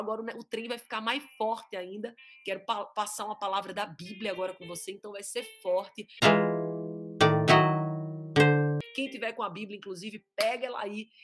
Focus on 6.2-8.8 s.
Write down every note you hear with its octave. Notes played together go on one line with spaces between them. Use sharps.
E3 G#3 E4 F4 A#5
A2 D#3 D5
D#3 F#3 E4 F#4 D#5
D3 C5